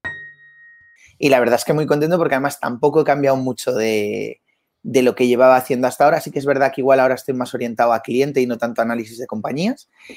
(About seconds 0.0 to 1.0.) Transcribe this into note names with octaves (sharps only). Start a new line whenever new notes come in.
A#6